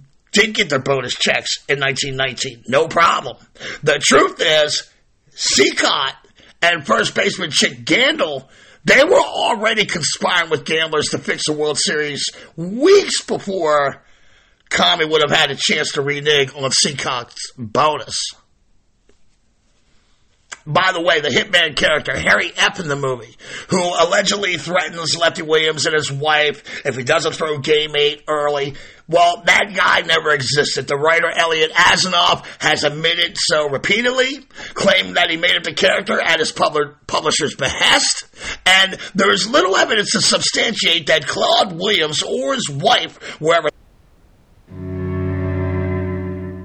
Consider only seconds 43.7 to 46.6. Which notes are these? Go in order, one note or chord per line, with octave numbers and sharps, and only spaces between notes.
F#2 D3